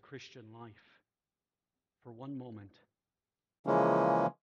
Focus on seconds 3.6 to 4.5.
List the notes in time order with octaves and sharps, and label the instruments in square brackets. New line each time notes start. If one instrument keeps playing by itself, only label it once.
[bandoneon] C#3 E3 F3 G#3 A#3 C#4